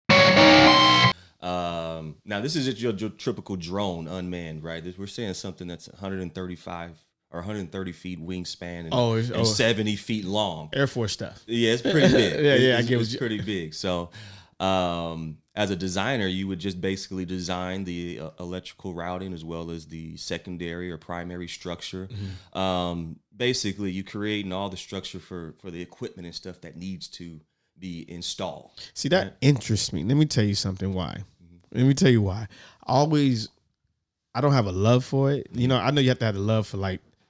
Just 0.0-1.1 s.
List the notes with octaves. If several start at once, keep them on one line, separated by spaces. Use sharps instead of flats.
G3 C#5
D#4 C#5
B1 C6